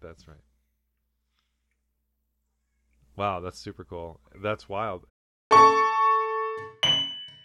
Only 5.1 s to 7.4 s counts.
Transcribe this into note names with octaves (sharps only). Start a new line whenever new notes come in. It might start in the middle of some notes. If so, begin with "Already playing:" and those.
A4 C#6
F#7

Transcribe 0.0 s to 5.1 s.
That's right. Wow, that's super cool. That's wild.